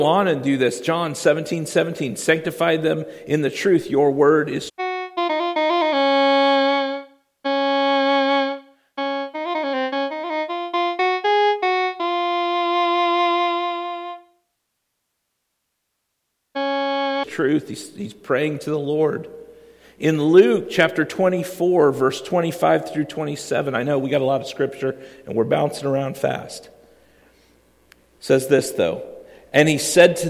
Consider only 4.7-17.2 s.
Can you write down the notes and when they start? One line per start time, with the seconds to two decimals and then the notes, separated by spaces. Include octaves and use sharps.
4.79 F#4
5.18 F4
5.29 D#4
5.40 F4
5.56 D#4
5.70 F4
5.82 D#4
5.93 C#4
7.45 C#4
8.98 C#4
9.35 D#4
9.46 F4
9.55 D#4
9.64 C#4
9.73 C4
9.92 C#4
10.11 D#4
10.24 F4
10.30 D#4
10.49 F4
10.74 F4
10.99 F#4
11.24 G#4
11.63 F#4
12.00 F4
16.56 C#4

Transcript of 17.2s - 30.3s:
truth. He's, he's praying to the Lord. In Luke chapter 24, verse 25 through 27, I know we got a lot of scripture and we're bouncing around fast. Says this though, and he said to